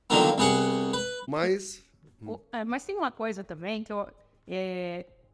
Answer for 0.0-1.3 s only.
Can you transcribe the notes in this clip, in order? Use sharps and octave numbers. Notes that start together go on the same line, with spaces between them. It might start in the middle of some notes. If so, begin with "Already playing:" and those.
D3 D#3 F3 F#3 A#3 B3
C2 B3 G#4 F#5 C#6
B4